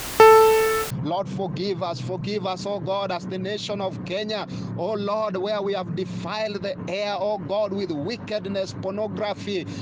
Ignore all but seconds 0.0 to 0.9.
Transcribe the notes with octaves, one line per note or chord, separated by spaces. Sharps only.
A4